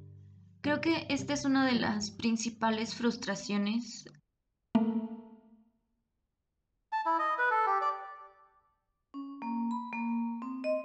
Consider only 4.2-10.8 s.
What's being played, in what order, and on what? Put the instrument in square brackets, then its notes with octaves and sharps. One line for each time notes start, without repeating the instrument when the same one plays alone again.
[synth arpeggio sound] A3 A#3
[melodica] A5
E4
D#5
B4
A4
G4
D5
[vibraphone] C#4
A#3
B5
A#3
C4
D#5